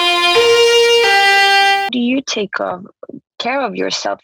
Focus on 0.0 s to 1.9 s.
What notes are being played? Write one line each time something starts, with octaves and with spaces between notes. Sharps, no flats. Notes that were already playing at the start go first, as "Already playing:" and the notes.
Already playing: F4
A#4
G4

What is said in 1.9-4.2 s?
do you take of, care of yourself